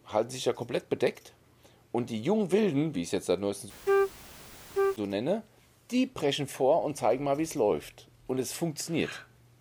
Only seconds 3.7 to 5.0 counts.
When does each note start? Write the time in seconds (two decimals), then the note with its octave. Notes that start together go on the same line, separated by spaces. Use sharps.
3.87 G4
4.76 G4